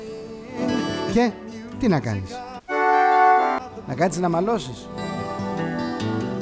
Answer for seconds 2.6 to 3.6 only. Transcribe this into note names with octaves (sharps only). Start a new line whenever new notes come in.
D4 F#4 A4 F#5
G5
F5
F#5
C4 E4 G4 F5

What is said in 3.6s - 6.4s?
να κάτσεις να μαλώσεις.